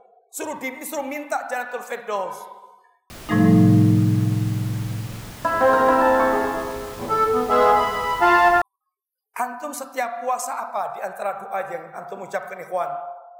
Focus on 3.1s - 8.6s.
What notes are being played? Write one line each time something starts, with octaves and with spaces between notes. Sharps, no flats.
A2 C3 F3 G3 A3 D#4
E4
C4
A#4
E4
A5
C#6
G#4
E2 A2
A4
B3
G#3 B3 G#4 E5
B5
F4 F5 A5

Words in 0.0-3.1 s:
Suruh disuruh minta Jannatul Firdaus.